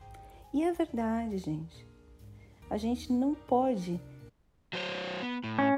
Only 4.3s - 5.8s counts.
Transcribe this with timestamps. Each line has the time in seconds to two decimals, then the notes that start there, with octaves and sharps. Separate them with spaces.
4.73 F#3 C5 C#5
5.22 B3
5.44 A2
5.59 C#4